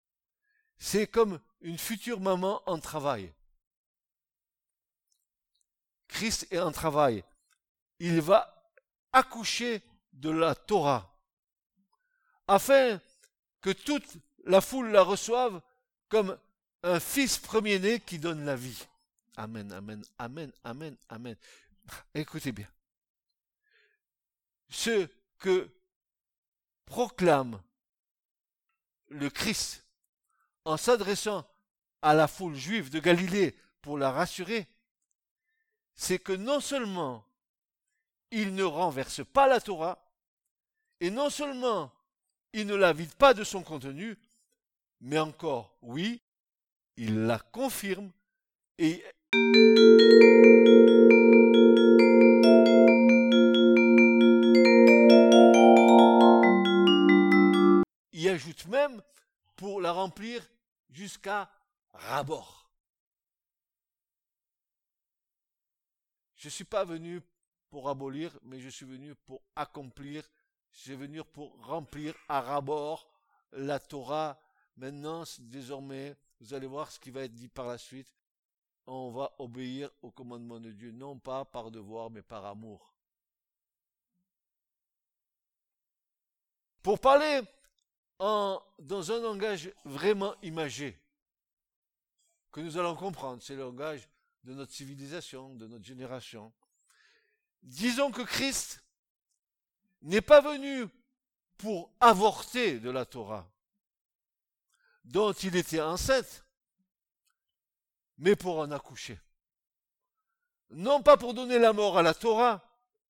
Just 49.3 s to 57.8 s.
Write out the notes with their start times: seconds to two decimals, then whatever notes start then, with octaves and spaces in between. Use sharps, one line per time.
49.33 A#3 G4
49.54 A#3 A4
49.76 F4 A4
49.99 F4 A#4
50.11 A#4
50.21 A#3 C5
50.44 A#3
50.66 F4
50.88 F4
51.10 A#3
51.33 A#3
51.54 F4
51.77 F4
51.99 A#3 C5
52.21 A#3
52.43 F4 E5
52.66 F4 C5
52.88 A#3
53.09 A#3
53.32 F4
53.54 F4
53.77 A#3
53.98 A#3
54.21 F4
54.43 F4
54.55 C5
54.65 A#3 A#4
54.87 A#3 D5
55.10 F4 E5
55.32 F4 F5
55.54 A#3 G5
55.77 A#3 A5
55.88 A#5
55.98 F4 A5
56.21 F4 C6
56.43 G3
56.65 F4
56.87 D4
57.09 G3
57.32 G3 E6
57.54 F4 D6